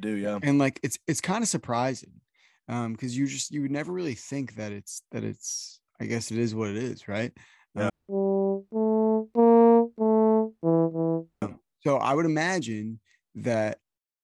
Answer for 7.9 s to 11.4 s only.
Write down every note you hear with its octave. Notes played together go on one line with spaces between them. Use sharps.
G3
A3
A#3
A3
E3
E3